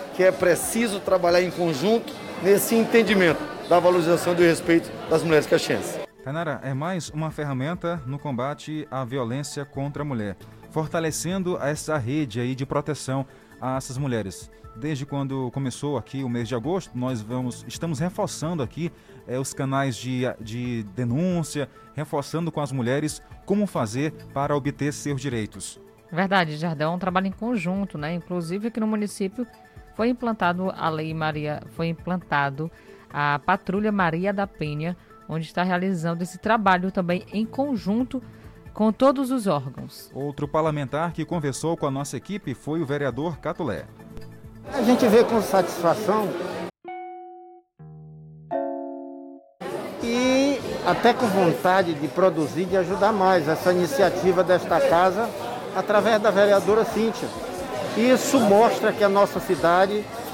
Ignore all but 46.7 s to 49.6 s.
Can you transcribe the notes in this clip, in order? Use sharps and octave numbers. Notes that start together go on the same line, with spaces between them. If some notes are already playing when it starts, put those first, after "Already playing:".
F4 F#5
D#2
C#4 F4 C#5 E5 F5 A5